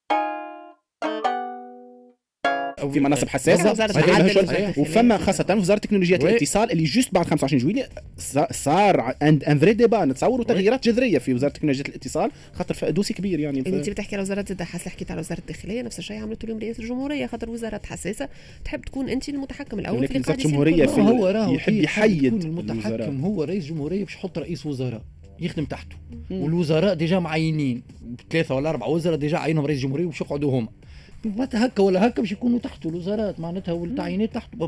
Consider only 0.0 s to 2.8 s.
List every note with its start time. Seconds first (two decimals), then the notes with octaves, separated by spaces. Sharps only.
0.10 D#4 F4 G#5
1.02 A3 D#4 F5
1.24 B3 G4 F#5
2.44 C#3 E3 C#5 F5